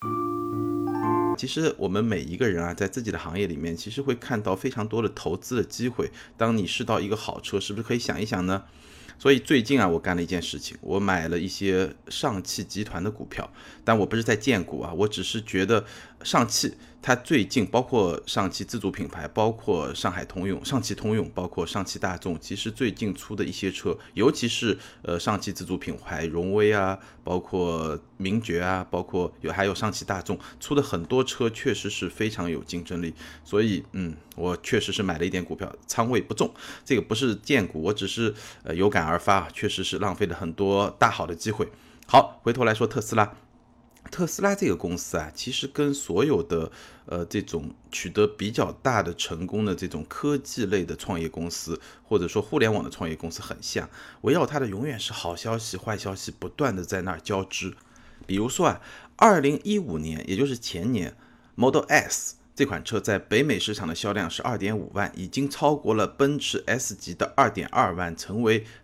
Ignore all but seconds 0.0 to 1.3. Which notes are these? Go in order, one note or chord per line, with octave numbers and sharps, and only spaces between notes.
A2 A3 D4 F4 D6
A2 A3 D4 F4
G5
A5
A2 A3 D4 F4 C6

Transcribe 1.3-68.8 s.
其实我们每一个人啊，在自己的行业里面，其实会看到非常多的投资的机会。当你试到一个好车，是不是可以想一想呢？所以最近啊，我干了一件事情，我买了一些上汽集团的股票，但我不是在荐股啊，我只是觉得上汽它最近，包括上汽自主品牌，包括上海通用、上汽通用，包括上汽大众，其实最近出的一些车，尤其是呃上汽自主品牌荣威啊，包括名爵啊，包括有还有上汽大众出的很多车，确实是非常有竞争力。所以嗯，我确实是买了一点股票，仓位不重，这个不是荐股，我只是呃有感。而发确实是浪费了很多大好的机会。好，回头来说特斯拉，特斯拉这个公司啊，其实跟所有的呃这种取得比较大的成功的这种科技类的创业公司，或者说互联网的创业公司很像，围绕它的永远是好消息、坏消息不断的在那儿交织。比如说啊，二零一五年，也就是前年，Model S。这款车在北美市场的销量是二点五万，已经超过了奔驰 S 级的二点二万，成为